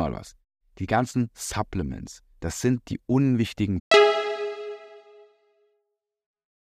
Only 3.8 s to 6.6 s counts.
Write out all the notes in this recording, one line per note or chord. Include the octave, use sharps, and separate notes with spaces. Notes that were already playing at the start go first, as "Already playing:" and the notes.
G#4 E5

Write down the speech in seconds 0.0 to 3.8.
mal was. Die ganzen Supplements, das sind die unwichtigen